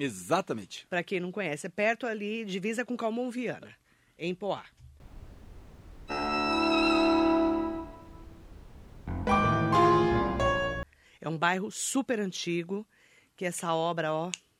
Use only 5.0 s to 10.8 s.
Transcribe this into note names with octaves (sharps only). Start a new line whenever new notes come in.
D2 E6
E4
F1
D#2 G#3 B4 G5 D6
A2 D#3 E3
F4 G#4 C6
C2 A#2 G3
A#1 C#5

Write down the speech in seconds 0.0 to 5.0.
Exatamente. Para quem não conhece, é perto ali, divisa com Calmon Viana, em Poá.